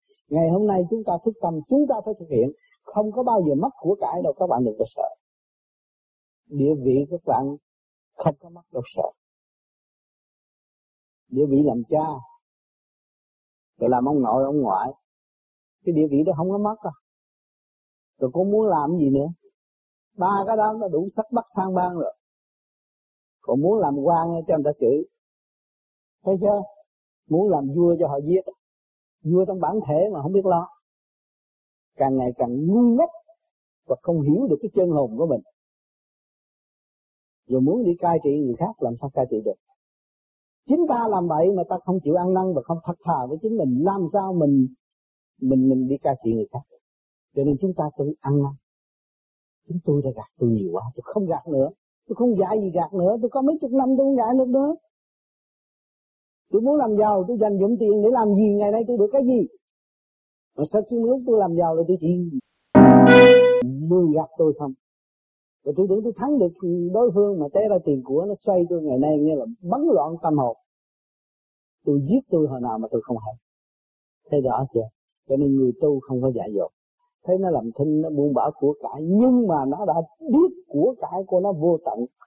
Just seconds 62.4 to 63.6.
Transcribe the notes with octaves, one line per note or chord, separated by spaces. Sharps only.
C3 G3 B3 D#4 G4
B4